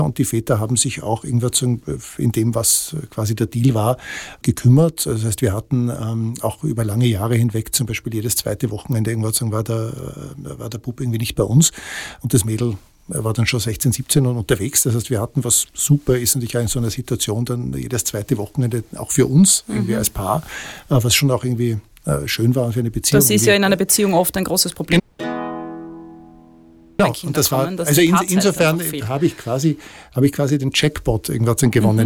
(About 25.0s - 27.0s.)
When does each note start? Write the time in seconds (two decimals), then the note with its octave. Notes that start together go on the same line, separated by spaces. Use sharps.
25.19 E3 G#3 B3 D#5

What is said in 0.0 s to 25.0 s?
und die Väter haben sich auch irgendwann in dem, was quasi der Deal war, gekümmert. Das heißt, wir hatten ähm, auch über lange Jahre hinweg zum Beispiel jedes zweite Wochenende irgendwann war der, äh, war der Bub irgendwie nicht bei uns. Und das Mädel war dann schon 16, 17 und unterwegs. Das heißt, wir hatten was super, ist natürlich auch in so einer Situation dann jedes zweite Wochenende auch für uns, mhm. irgendwie als Paar, äh, was schon auch irgendwie äh, schön war für eine Beziehung. Das ist ja in einer Beziehung oft ein großes Problem.